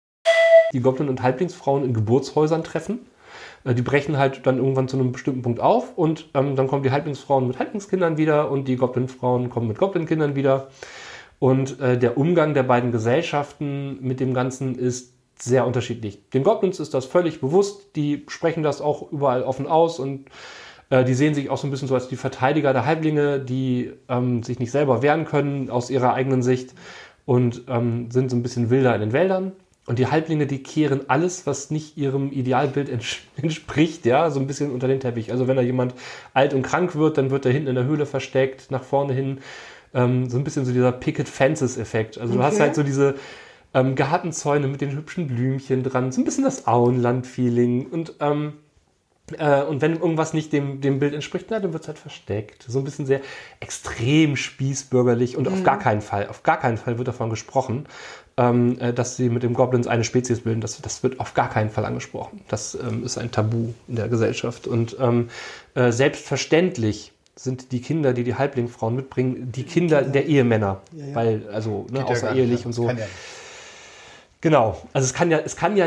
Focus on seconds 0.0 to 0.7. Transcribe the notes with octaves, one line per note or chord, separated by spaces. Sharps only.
E5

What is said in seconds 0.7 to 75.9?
die Goblin- und Halblingsfrauen in Geburtshäusern treffen. Äh, die brechen halt dann irgendwann zu einem bestimmten Punkt auf und ähm, dann kommen die Halblingsfrauen mit Halblingskindern wieder und die Goblinfrauen kommen mit Goblinkindern wieder. Und äh, der Umgang der beiden Gesellschaften mit dem Ganzen ist sehr unterschiedlich. Den Goblins ist das völlig bewusst, die sprechen das auch überall offen aus und äh, die sehen sich auch so ein bisschen so als die Verteidiger der Halblinge, die ähm, sich nicht selber wehren können aus ihrer eigenen Sicht und ähm, sind so ein bisschen wilder in den Wäldern. Und die Halblinge, die kehren alles, was nicht ihrem Idealbild ents entspricht, ja, so ein bisschen unter den Teppich. Also wenn da jemand alt und krank wird, dann wird er hinten in der Höhle versteckt, nach vorne hin. Ähm, so ein bisschen so dieser Picket Fences Effekt. Also du hast Okay. halt so diese ähm, Gartenzäune mit den hübschen Blümchen dran, so ein bisschen das Auenland-Feeling und ähm, äh, und wenn irgendwas nicht dem, dem Bild entspricht, na, dann wird es halt versteckt. So ein bisschen sehr extrem spießbürgerlich und auf gar keinen Fall, auf gar keinen Fall wird davon gesprochen, ähm, äh, dass sie mit dem Goblins eine Spezies bilden. Das, das wird auf gar keinen Fall angesprochen. Das ähm, ist ein Tabu in der Gesellschaft. Und ähm, äh, selbstverständlich sind die Kinder, die die Halblingfrauen mitbringen, die Kinder der Ehemänner. Ja, ja. Weil, also ne, ja außerehelich nicht, und so. Kann ja nicht. Genau. Also es kann ja, es kann ja